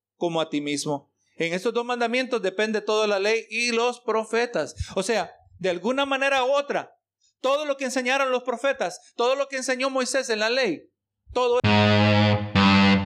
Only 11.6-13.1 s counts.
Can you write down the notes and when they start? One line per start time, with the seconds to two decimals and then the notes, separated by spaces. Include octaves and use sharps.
11.64 G#2
12.55 G2